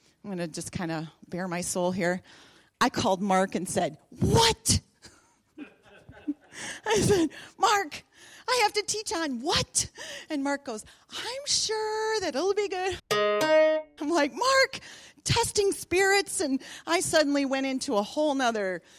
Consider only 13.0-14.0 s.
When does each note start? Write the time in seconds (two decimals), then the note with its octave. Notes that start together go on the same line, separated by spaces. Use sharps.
13.11 G#3
13.41 D#4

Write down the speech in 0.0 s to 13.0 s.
I'm going to just kind of bare my soul here. I called Mark and said, What? I said, Mark, I have to teach on what? And Mark goes, I'm sure that it'll be good.